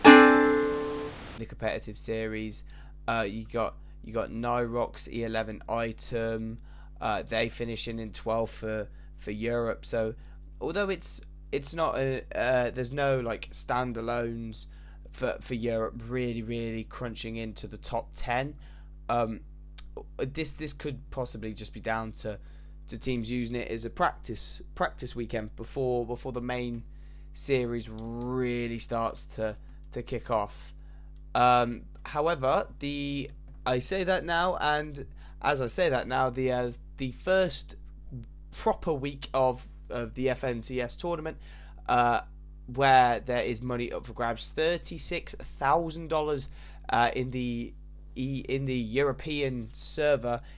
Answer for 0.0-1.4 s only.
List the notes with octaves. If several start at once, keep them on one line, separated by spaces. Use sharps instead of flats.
C4 D4 A4 G#5